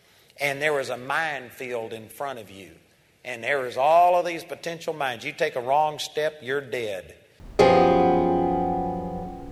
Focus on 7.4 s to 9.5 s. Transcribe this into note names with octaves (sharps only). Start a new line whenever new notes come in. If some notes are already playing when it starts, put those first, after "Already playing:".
F#2 F3 B3 G4 G#4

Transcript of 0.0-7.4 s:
And there was a minefield in front of you and there is all of these potential mines. You take a wrong step, you're dead.